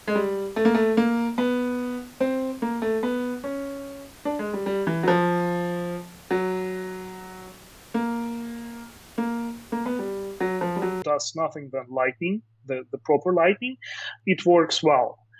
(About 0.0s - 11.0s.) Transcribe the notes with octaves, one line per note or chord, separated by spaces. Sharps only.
G#3
G3
A3
A#3
A3
A#3
B3
C4
A#3
A3
B3
C#4
D4
G#3
G3
G3
E3
F#3
F3
F#3
A#3
A#3
A#3
B3
G3
F#3
F3
G3
F#3